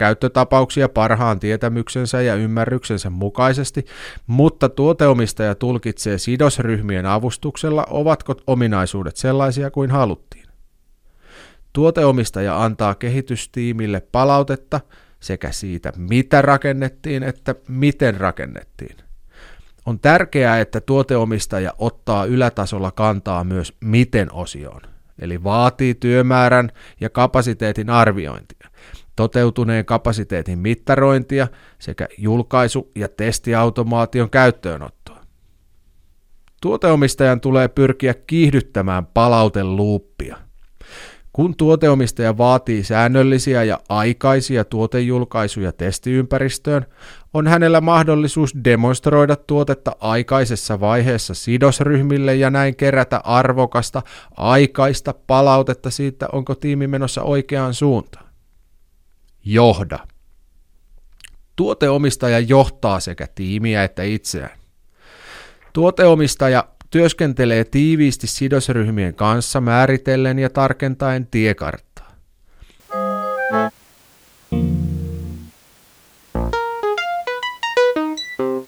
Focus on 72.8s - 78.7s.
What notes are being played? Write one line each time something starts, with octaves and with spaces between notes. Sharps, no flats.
G3 G#4 C5 E5
D#5
C5
G5
A2 A3 G#5
E2 D3 F3 A#3
A#1
A#4
G#4
F5
B4
B5
A#5
B4
D#4
B6
C3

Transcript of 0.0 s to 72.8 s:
käyttötapauksia parhaan tietämyksensä ja ymmärryksensä mukaisesti, mutta tuoteomistaja tulkitsee sidosryhmien avustuksella, ovatko ominaisuudet sellaisia kuin haluttiin. Tuoteomistaja antaa kehitystiimille palautetta sekä siitä, mitä rakennettiin, että miten rakennettiin. On tärkeää, että tuoteomistaja ottaa ylätasolla kantaa myös miten osioon, eli vaatii työmäärän ja kapasiteetin arviointia, toteutuneen kapasiteetin mittarointia sekä julkaisu- ja testiautomaation käyttöönottoa. Tuoteomistajan tulee pyrkiä kiihdyttämään palauteluuppia– kun tuoteomistaja vaatii säännöllisiä ja aikaisia tuotejulkaisuja testiympäristöön, on hänellä mahdollisuus demonstroida tuotetta aikaisessa vaiheessa sidosryhmille ja näin kerätä arvokasta, aikaista palautetta siitä, onko tiimi menossa oikeaan suuntaan. Johda. Tuoteomistaja johtaa sekä tiimiä että itseään. Tuoteomistaja työskentelee tiiviisti sidosryhmien kanssa määritellen ja tarkentaen tiekarttaa.